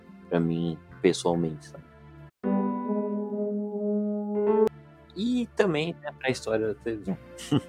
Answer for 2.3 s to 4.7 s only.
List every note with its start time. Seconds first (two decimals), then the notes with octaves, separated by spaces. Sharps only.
2.44 G3 B3
2.87 G#3
3.30 G#3
3.73 G#3
4.35 G#3
4.47 A3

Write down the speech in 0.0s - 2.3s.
para mim, pessoalmente, sabe?